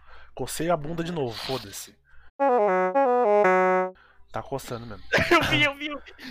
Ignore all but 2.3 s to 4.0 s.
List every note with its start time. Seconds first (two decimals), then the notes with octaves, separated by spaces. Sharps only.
2.40 C#4
2.49 B3
2.59 G#3
2.68 F#3
2.95 C#4
3.06 B3
3.25 G#3
3.44 F#3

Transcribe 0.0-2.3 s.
Cocei a bunda de novo, foda-se.